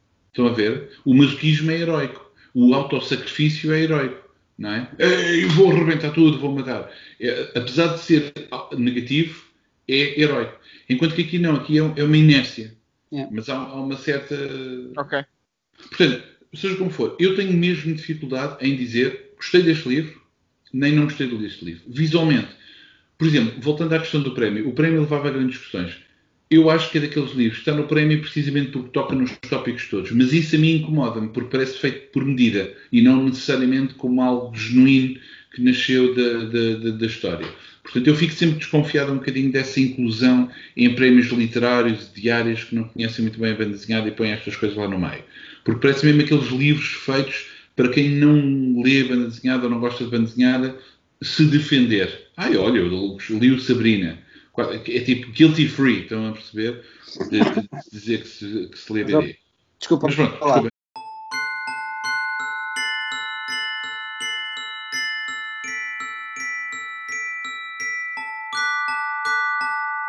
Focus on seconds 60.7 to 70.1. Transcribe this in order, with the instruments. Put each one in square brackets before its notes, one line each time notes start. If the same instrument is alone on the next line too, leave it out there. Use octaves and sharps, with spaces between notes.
[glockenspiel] A5
C6 F#6 C7
A5
C6 F#6 C7
E6
A6 C7 F#7
E6
A6 C7 F#7
E6
A6 C7 F#7
E6
A6 C7 F#7
E6
B6 D7
E6
B6 D7
E6
B6 D7
E6
B6 D7
A5
D6 F#6 B6
A5
D6 F#6 B6
A5